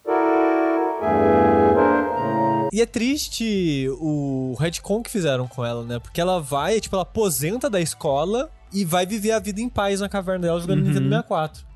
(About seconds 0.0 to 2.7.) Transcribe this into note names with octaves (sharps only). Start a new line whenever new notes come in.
E4 F#4 A4 A#4 D5
E2 G2 A3 G#4 E5 G#5
A#3 D4 A#4 C5
A2 C#3 A#5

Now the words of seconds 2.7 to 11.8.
E é triste o retcon que fizeram com ela, né? Porque ela vai, tipo, ela aposenta da escola e vai viver a vida em paz na caverna dela jogando Nintendo 64.